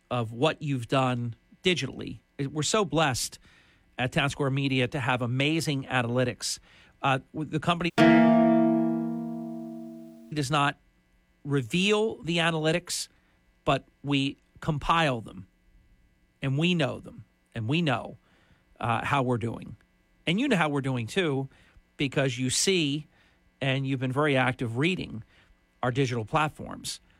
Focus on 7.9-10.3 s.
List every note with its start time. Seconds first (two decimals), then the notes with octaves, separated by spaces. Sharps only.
7.98 E3 A#3